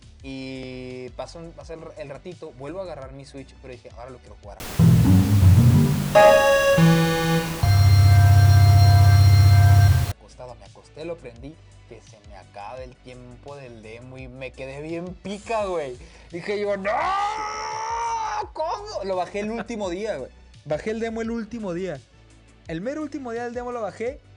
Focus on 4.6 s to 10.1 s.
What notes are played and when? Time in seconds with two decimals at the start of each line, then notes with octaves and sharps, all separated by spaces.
4.79 E1 B1 G#2 E3
5.05 G2 F#3 C#4 D4
5.21 G#2
5.42 F#2 A2 E3
5.56 B2 D#3 F3 A#3
5.70 D3 G3
6.15 C#5 D#5 G#5
6.78 E3
7.63 E2 G2 C3 F5